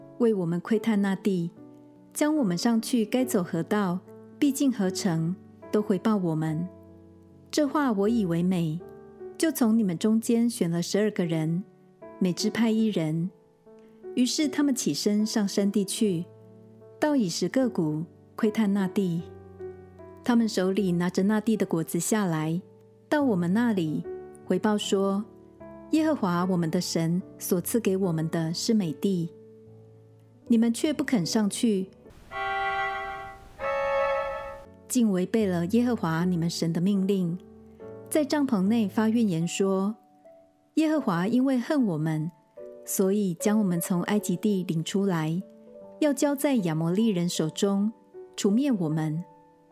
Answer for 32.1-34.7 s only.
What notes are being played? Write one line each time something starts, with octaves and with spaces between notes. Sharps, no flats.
G4 E5 F5 G5 C#6
C#5 D#5 E5 G#5 A5